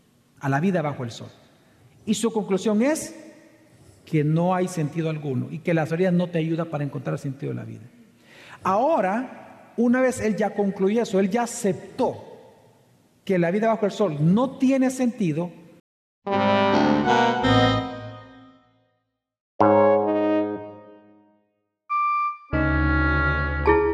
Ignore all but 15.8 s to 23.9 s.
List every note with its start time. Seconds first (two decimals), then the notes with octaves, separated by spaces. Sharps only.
16.27 G#2 C3 G3
16.71 D2
17.07 B2 A#3 F#5
17.43 A1 B3 C4 D#5
19.60 G#2 C#5
20.03 D#4
21.90 D6
22.53 D2 C#3 C#4 D#4
23.66 E4 G#4 A5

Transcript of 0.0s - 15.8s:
a la vida bajo el sol. Y su conclusión es que no hay sentido alguno y que la sabiduría no te ayuda para encontrar sentido en la vida. Ahora, una vez él ya concluyó eso, él ya aceptó que la vida bajo el sol no tiene sentido,